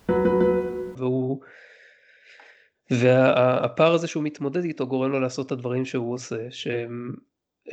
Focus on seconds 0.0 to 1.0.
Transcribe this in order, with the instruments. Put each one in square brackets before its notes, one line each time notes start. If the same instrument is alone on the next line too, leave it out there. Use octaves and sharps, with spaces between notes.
[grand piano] F#3 B4
F#3 B4
F#3 B4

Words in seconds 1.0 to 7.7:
והוא והפער הזה שהוא מתמודד איתו גורם לו לעשות את הדברים שהוא עושה שהם